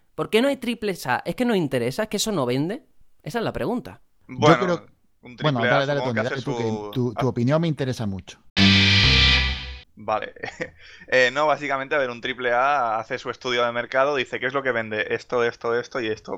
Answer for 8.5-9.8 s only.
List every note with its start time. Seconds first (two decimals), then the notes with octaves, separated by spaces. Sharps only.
8.58 G2 B3 G4
9.03 C2